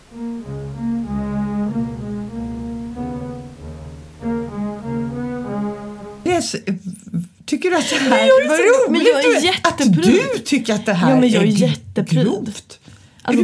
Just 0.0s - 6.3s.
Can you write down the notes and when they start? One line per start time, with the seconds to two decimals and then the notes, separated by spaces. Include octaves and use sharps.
0.12 A#3
0.43 C#2 C#3 G#3
0.76 A#3
1.07 C#2 C#3 G#3
1.69 C#2 B2 A#3
2.01 G#3
2.32 C#2 B2 A#3
2.95 D#2 C#3 B3
3.58 D#2 C#3
4.21 D#2 C#3 A#3
4.52 G#3
4.84 D#2 C#3 A#3
5.16 B3
5.47 C#2 C#3 G#3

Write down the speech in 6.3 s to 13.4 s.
det så, tycker du att det här är var så- men roligt? jag är jättepryd. att du tycker att det här Ja, men jag är gr- jättepryd. grovt? Alltså